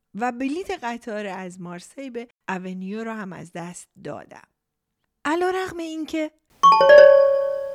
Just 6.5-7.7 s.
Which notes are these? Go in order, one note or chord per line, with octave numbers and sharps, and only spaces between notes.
C#6
A5
C#5
D5
C#5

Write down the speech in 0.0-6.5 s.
و بلیت قطار از مارسی به اونیو رو هم از دست دادم. علا رقم این که